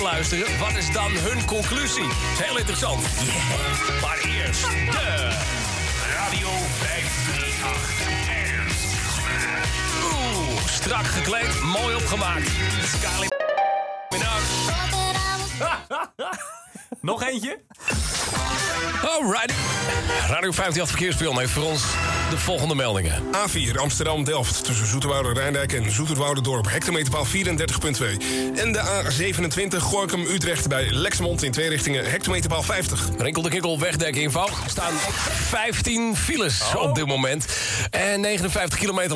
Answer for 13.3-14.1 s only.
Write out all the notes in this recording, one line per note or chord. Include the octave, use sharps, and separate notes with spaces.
C#5
D#5
D5
G5